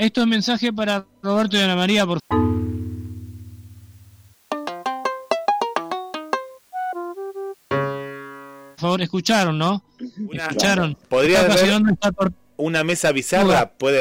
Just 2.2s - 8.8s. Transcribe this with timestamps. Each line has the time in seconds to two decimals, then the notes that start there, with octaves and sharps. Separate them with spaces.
2.31 F2 G#2 B3 D#4 A4
4.52 D4
4.67 F3
4.86 C4
5.05 C5
5.31 E5
5.48 G#5
5.61 A#4
5.76 E3
5.91 F#4
6.14 D#4
6.33 C5
6.73 F#5
6.94 F4
7.16 G4
7.34 G4
7.71 C#3